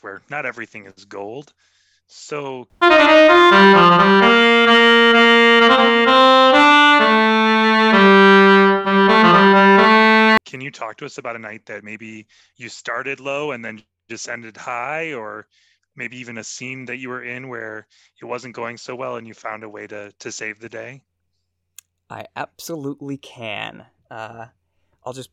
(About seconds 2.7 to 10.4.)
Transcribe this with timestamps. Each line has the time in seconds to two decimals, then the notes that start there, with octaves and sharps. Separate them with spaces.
2.82 F4
2.90 D#4
2.99 D4
3.07 D#4
3.29 F4
3.51 G3
3.75 F3
3.91 F3
3.98 G3
4.21 A#3
4.67 A#3
5.14 A#3
5.61 A#3
5.69 C4
5.77 A#3
6.07 C4
6.53 D4
7.00 A3
7.93 G3
8.86 G3
9.09 A3
9.23 F3
9.32 G3
9.54 G3
9.78 A3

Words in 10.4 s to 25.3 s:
can you talk to us about a night that maybe you started low and then just ended high, or maybe even a scene that you were in where it wasn't going so well and you found a way to to save the day? I absolutely can. Uh, I'll just